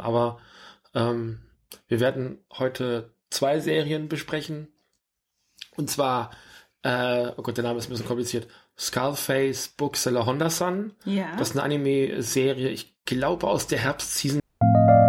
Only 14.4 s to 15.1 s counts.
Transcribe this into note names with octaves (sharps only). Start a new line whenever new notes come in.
A2 F3 A3 C4 F5
D#5
D5 F5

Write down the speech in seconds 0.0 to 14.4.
Aber ähm, wir werden heute zwei Serien besprechen. Und zwar, äh, oh Gott, der Name ist ein bisschen kompliziert. Skullface Bookseller Honda Sun. Ja. Das ist eine Anime-Serie, ich glaube aus der Herbstseason